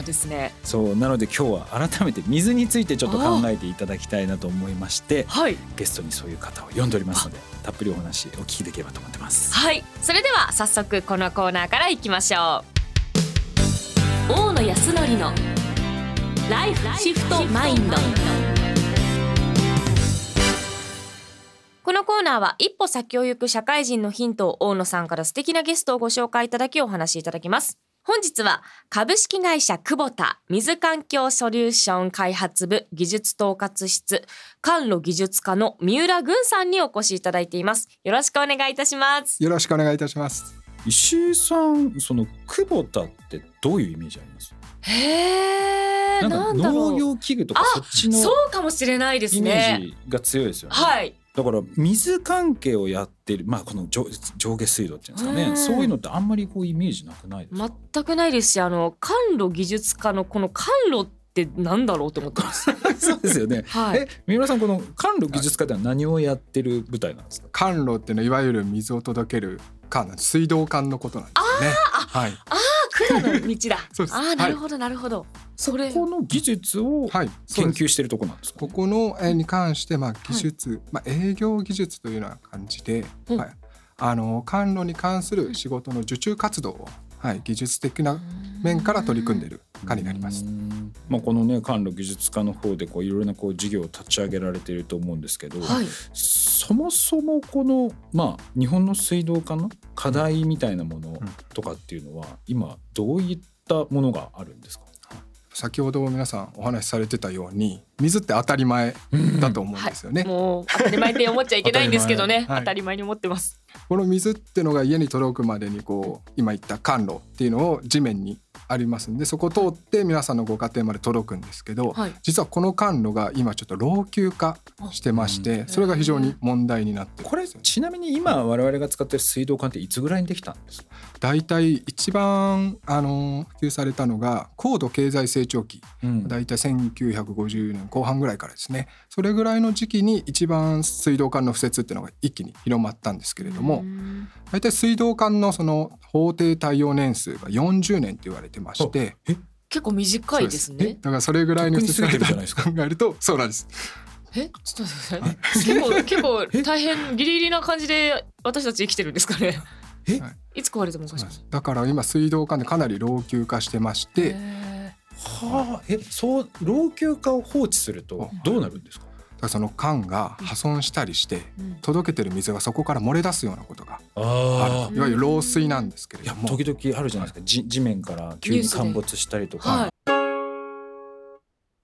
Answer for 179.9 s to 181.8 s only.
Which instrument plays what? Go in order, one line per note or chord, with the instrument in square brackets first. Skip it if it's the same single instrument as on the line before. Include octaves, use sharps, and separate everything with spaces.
[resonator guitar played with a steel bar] C#4 G#4 C#5